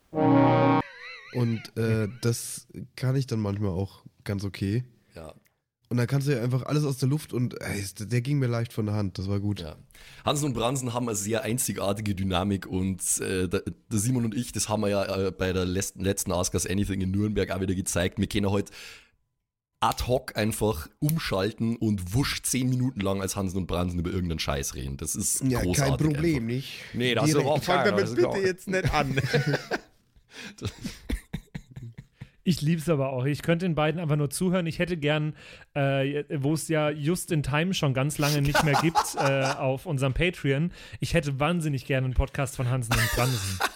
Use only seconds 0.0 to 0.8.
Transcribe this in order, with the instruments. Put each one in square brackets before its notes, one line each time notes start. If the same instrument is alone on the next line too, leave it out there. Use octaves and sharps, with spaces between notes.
[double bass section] B2 F#3 C#4 [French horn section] D#3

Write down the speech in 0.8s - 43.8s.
Und äh, das kann ich dann manchmal auch ganz okay. ja. Und dann kannst du ja einfach alles aus der Luft und ey, der ging mir leicht von der Hand, das war gut. Ja. Hansen und Bransen haben eine sehr einzigartige Dynamik und äh, der, der Simon und ich, das haben wir ja äh, bei der letzten, letzten Ask Us Anything in Nürnberg auch wieder gezeigt. Wir können heute ad hoc einfach umschalten und wusch zehn Minuten lang als Hansen und Bransen über irgendeinen Scheiß reden. Das ist Ja, großartig. kein Problem, Einfach. nicht? Nee, das ist überhaupt Fang keiner. damit Das ist bitte jetzt nicht an. Ich lieb's aber auch. Ich könnte den beiden einfach nur zuhören. Ich hätte gern, äh, wo es ja just in Time schon ganz lange nicht mehr gibt, äh, auf unserem Patreon. Ich hätte wahnsinnig gerne einen Podcast von Hansen und Bransen.